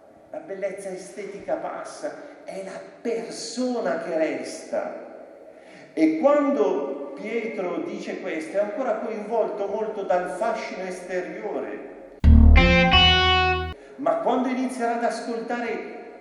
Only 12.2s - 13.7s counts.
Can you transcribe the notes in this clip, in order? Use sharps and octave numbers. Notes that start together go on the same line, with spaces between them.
D1
F3 C4
E2 F#4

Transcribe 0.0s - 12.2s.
la bellezza estetica passa, è la persona che resta. E quando Pietro dice questo è ancora coinvolto molto dal fascino esteriore,